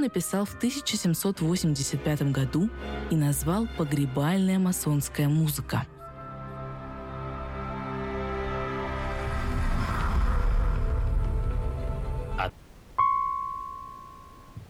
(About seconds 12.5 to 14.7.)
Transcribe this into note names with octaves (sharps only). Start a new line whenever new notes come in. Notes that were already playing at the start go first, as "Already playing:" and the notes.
C6 C#6